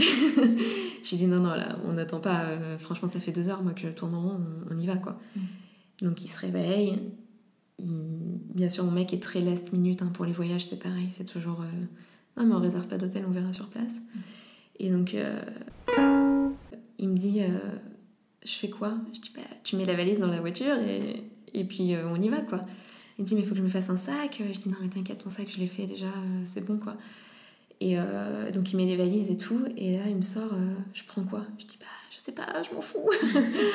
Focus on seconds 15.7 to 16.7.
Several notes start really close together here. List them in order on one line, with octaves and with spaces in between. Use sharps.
B4 A#4 C#4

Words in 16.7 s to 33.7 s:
il me dit euh, Je fais quoi? Je dis bah, Tu mets la valise dans la voiture et, et puis on y va, quoi. Il me dit Mais il faut que je me fasse un sac. Je dis Non, mais t'inquiète, ton sac, je l'ai fait déjà, c'est bon, quoi. Et donc, il met les valises et tout. Et là, il me sort Je prends quoi? Je dis Bah, je sais pas, je m'en fous.